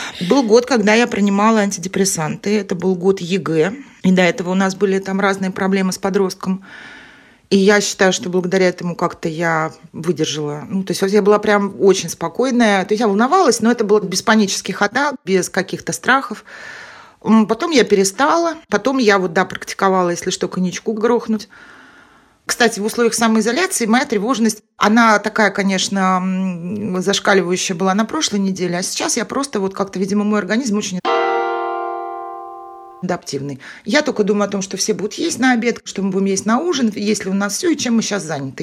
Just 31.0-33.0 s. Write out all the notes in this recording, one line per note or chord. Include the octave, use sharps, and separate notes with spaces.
F4 G4 A#4 E5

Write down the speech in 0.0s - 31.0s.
Был год, когда я принимала антидепрессанты. Это был год ЕГЭ. И до этого у нас были там разные проблемы с подростком. И я считаю, что благодаря этому как-то я выдержала. Ну, то есть я была прям очень спокойная. То есть я волновалась, но это было без панических атак, без каких-то страхов. Потом я перестала. Потом я вот, да, практиковала, если что, коньячку грохнуть. Кстати, в условиях самоизоляции моя тревожность, она такая, конечно, зашкаливающая была на прошлой неделе, а сейчас я просто вот как-то, видимо, мой организм очень